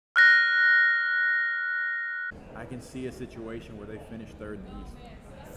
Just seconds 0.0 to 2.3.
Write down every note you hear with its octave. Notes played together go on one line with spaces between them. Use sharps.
F6 F#6 A#6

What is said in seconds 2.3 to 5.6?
I can see a situation where they finish third in the East.